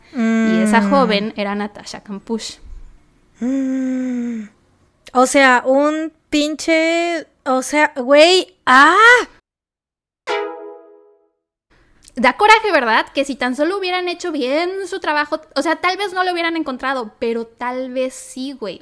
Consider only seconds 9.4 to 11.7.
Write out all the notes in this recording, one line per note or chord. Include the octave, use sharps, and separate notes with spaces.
E4 G#4 A#4 B4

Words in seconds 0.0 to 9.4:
Y esa Mm. joven era Natasha Kampusch. mm. O sea, un pinche, o sea, güey, ah,